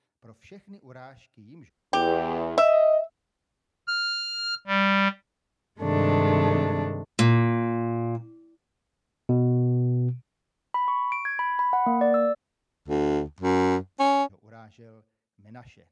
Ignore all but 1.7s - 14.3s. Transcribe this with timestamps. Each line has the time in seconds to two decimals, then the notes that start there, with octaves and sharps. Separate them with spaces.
1.93 E2 G4
2.58 D#5 E5
3.87 F6
4.67 G3
5.82 G2 C3 D#3 G#3 A3 D4
7.19 A#2
9.29 B2
10.74 B5
10.88 C#6
11.12 D7
11.25 G#6
11.39 B5
11.59 B5
11.73 F#5
11.86 A#3
12.01 D5
12.14 E6
12.88 D2
13.40 F#2
14.00 C#4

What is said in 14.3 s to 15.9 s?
ho urážel Menaše,